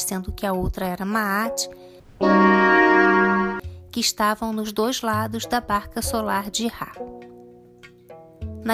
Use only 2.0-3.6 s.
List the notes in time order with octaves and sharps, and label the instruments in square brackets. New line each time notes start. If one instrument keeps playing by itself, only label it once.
[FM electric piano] G3 C#4 D#4 [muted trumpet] A#3 [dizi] F#4